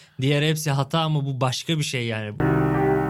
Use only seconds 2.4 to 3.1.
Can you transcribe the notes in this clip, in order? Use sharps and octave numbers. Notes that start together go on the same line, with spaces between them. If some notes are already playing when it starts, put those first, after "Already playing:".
Already playing: C2 C3 D#3 F#4
G4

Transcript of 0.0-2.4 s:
diğer hepsi hata ama bu başka bir şey yani.